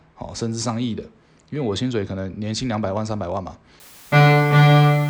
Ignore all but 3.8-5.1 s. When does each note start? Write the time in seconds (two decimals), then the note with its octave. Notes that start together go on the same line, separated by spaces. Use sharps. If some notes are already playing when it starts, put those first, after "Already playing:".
4.13 D3 D4
4.51 D3 D4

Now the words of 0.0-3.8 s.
好，甚至上亿的，因为我薪水可能年薪两百万、三百万嘛，